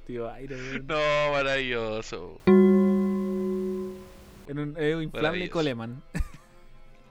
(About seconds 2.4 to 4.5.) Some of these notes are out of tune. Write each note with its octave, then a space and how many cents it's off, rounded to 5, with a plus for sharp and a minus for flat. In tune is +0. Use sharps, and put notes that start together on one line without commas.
G3 +10 F#4 +0